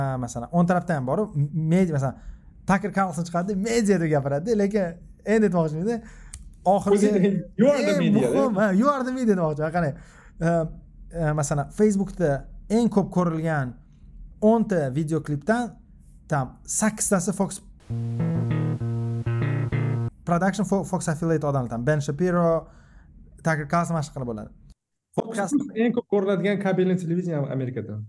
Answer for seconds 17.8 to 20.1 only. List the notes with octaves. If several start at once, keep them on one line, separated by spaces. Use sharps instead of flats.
A#2
E3
A#2
D#3
A#2
A#2
D3
A#2 D3